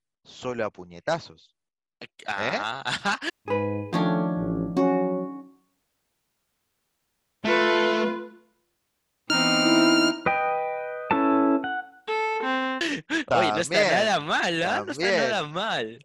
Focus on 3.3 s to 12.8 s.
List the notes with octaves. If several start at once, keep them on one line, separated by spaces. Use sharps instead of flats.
G#2 G#4 B4
D#3 F3 A3 C#4 D4
A1
F#3 C#4 F#4
A3 F4 B4
E3 B3 C4 D#4 F6
E4
B4 D#5 G5
C#4 E4 A4 B4 A5
F#5
A4
C4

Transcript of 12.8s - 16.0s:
Oye, no está nada mal, ¿ah? No está nada mal.